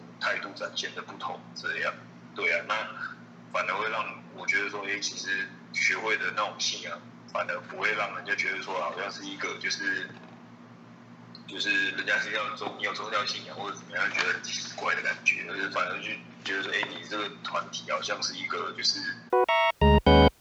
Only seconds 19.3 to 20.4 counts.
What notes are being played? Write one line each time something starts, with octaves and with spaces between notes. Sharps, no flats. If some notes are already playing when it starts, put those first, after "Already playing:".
F#4 B4
E5 A#5 C#6
D2 G#3 A#5
D#2 G#3 C#4 B4 F#5 G6